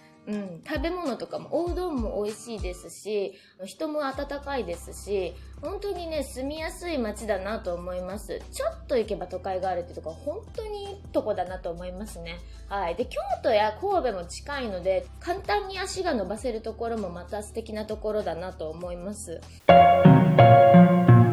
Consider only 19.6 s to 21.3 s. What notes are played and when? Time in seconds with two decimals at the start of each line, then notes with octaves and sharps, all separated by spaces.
19.69 F2 C#5 F5
20.05 C3 D#3 F#3
20.39 A#2 C#5 F5
20.74 F3
21.08 A#2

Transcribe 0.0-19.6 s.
うん、食べ物とかも、おうどんも美味しいですし、人も温かいですし、本当にね、住みやすい街だなと思います。ちょっと行けば都会があるってとこ、本当にいいとこだなと思いますね。はい。で、京都や神戸も近いので、簡単に足が伸ばせるところもまた素敵なところだなと思います。